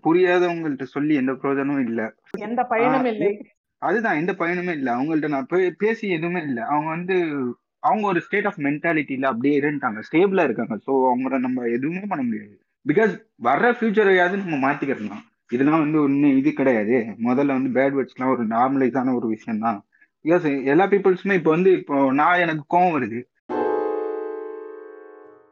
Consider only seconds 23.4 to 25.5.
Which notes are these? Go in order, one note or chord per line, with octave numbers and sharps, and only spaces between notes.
D#4 F#4 G#4 A4 B4 C5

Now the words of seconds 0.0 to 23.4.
புரியாதவங்கள்ட்ட சொல்லி எந்த பிரயோஜனமும் இல்ல. எந்த பயனும் இல்லை. அதுதான் எந்த பயனுமே இல்ல. அவங்கள்ட்ட நான் பேசி எதுவுமே இல்ல. அவங்க வந்து அவங்க ஒரு ஸ்டேட் ஆஃப் மென்டாலிட்டியில அப்படியே இருந்துட்டாங்க. ஸ்டேபிளா இருக்காங்க. ஸோ அவங்கள நம்ம எதுவுமே பண்ண முடியாது. பிகாஸ் வர்ற ஃபியூச்சரையாவது நம்ம மாத்திக்கிறோம் இதெல்லாம் வந்து ஒன்றும் இது கிடையாது. முதல்ல வந்து பேட் வேர்ட்ஸ்லாம் ஒரு நார்மலைஸான ஒரு விஷயம் தான் பிகாஸ் எல்லா பீப்புள்ஸுமே இப்போ வந்து இப்போ நான் எனக்கு கோவம் வருது.